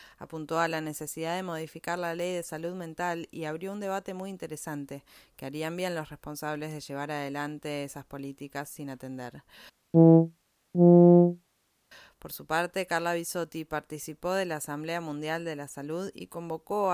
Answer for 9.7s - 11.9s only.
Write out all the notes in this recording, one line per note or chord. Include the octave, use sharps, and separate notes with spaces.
E3
F3